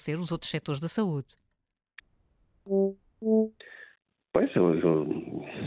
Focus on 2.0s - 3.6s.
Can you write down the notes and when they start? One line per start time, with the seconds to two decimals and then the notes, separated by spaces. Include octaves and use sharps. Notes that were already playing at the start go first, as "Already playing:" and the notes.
2.69 G3
3.24 A3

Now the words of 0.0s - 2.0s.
ser os outros setores da saúde.